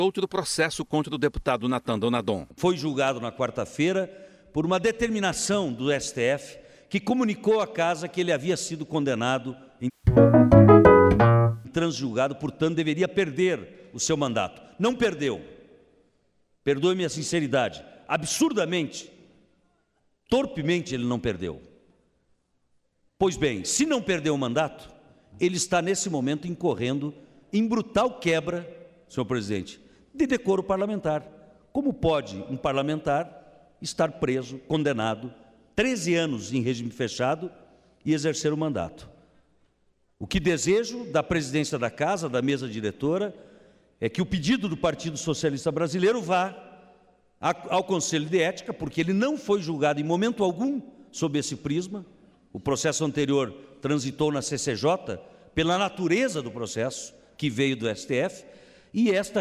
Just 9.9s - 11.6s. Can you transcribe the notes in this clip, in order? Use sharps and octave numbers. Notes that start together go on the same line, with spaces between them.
B2
A#2 A#3 C#4
B3 D#4
G#2 C#4 E4
E4 G#4
F#2 G#4 B4
G#2
A#2